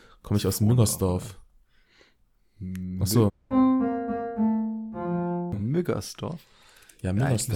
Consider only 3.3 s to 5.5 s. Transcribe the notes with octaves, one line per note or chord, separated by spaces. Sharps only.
C4
A#3
A#3
A3
F3